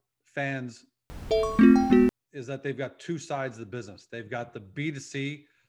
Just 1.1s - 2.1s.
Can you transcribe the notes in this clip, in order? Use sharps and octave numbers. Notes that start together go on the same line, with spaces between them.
A4 E5
C#6
A3 C4 F4
G5
G#3 B3 F#4